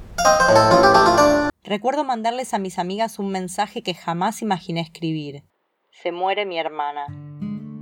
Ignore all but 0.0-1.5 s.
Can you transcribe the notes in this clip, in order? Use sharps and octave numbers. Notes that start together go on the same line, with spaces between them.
F5
C4 D#5
C5
A2
A4
A1 F4
G4
A3 G4
F4
D4 D5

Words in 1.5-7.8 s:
Recuerdo mandarles a mis amigas un mensaje que jamás imaginé escribir. Se muere mi hermana.